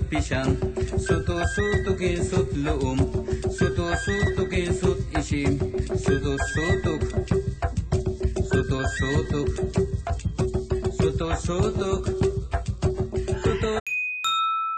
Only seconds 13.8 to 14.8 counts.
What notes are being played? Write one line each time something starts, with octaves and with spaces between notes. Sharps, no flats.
D#7
E6